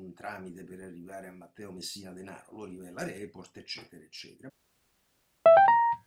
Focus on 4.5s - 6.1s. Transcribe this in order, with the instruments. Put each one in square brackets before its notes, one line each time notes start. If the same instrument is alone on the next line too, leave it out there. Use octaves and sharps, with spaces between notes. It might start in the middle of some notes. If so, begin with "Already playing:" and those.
[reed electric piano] E5
G5
A#5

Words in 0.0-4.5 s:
un tramite per arrivare a Matteo Messina Denaro, lo rivela Report, eccetera, eccetera.